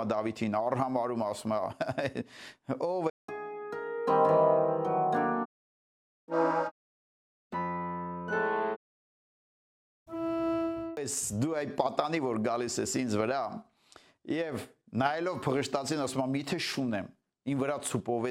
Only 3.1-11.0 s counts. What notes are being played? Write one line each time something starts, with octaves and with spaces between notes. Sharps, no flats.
G#4
A#4
D#3 G3 C4
D#3 E3
F#3
A#3 D4 A4
E3 C#4 D#4
F2 B5
A2 G#3 A3 A4 F#6
E4